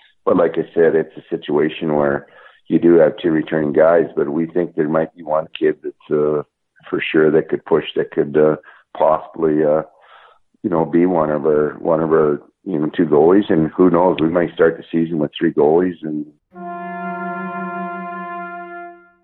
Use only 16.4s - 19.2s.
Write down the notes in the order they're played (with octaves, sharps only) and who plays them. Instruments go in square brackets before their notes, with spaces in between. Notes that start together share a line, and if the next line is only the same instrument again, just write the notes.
[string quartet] F#3 [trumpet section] F4